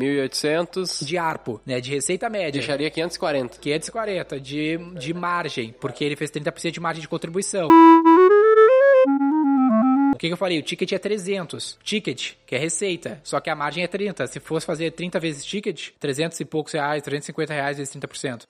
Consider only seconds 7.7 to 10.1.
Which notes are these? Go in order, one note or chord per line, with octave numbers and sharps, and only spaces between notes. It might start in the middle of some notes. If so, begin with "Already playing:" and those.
Already playing: E4
E4
F#4
G#4
A4
A4
C5
C#5
C5
C#4
C#4
D#4
C#4
C4
A3
C4
C#4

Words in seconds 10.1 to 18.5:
O que, que eu falei? O ticket é 300. Ticket, que é receita. Só que a margem é 30. Se fosse fazer 30 vezes ticket, 300 e poucos reais, 350 reais vezes 30%.